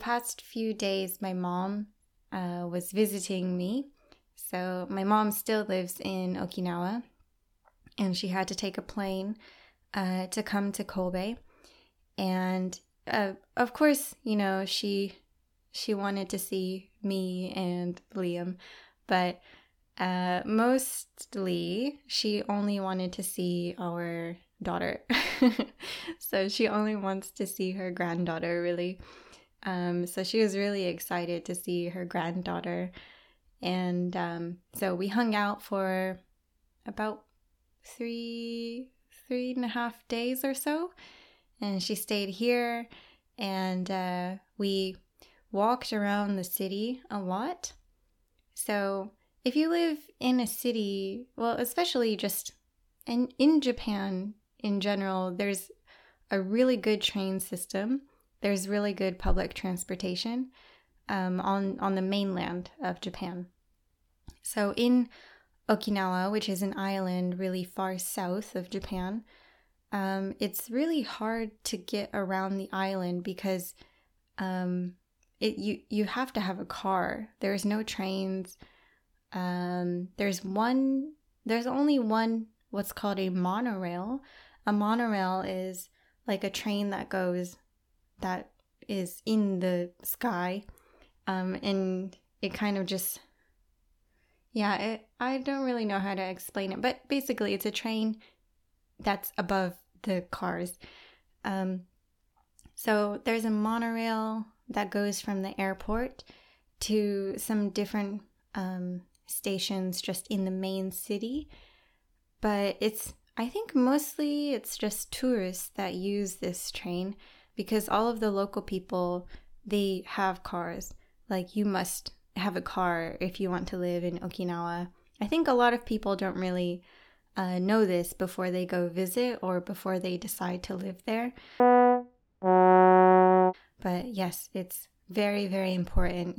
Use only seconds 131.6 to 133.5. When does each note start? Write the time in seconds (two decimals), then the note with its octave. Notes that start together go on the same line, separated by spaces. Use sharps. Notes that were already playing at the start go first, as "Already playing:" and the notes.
Already playing: B3
132.45 F#3